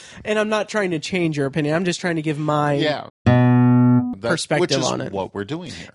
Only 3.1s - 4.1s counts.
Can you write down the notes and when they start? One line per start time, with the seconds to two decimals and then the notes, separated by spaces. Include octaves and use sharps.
3.26 B2